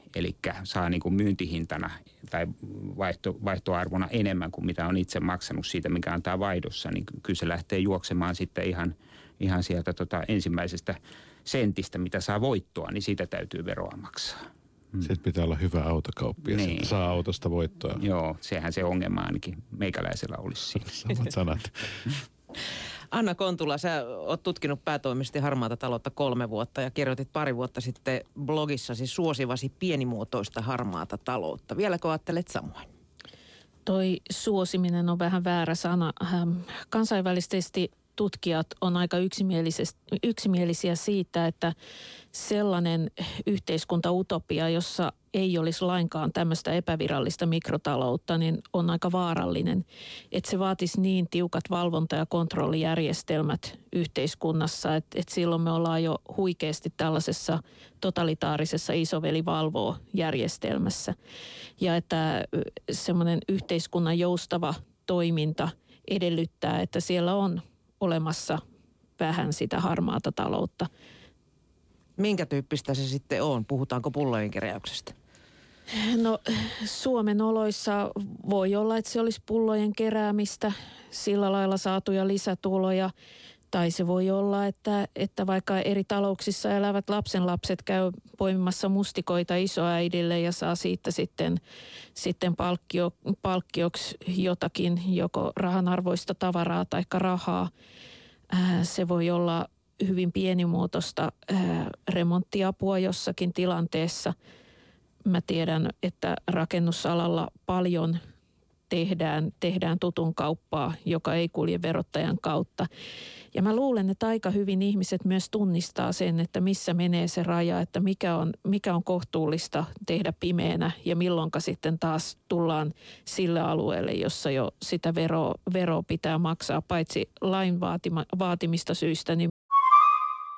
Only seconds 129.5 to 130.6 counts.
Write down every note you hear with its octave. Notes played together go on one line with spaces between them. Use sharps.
C#6
C6
D6
D#6